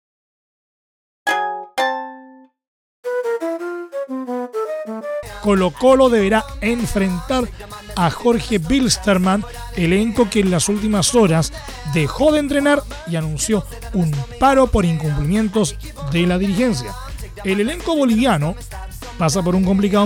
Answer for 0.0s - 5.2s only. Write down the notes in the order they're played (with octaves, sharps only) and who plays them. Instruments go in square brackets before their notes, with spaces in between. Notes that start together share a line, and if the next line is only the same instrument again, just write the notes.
[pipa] F#3 G#4 G#5
C4 A5
[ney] B4
A#4
E4
F4
C#5
C4
B3
A4
D#5
A3
D5